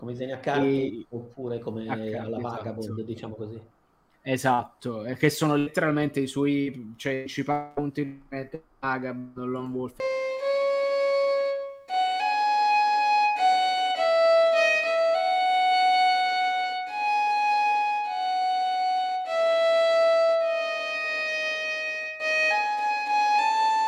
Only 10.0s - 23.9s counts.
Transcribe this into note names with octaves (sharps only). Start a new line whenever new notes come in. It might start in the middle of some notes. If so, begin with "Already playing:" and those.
Already playing: C5
C#5
F#5
G#5
F#5
E5
D#5
E5
F#5
G#5
F#5
E5
D#5
D#5
G#5
G#5
G#5
A5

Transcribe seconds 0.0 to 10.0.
Come disegna a card e... oppure come card, alla Vagabond, esatto. diciamo così. Esatto, che sono letteralmente i suoi cioè, principali punti Vagabond, Lone Wolf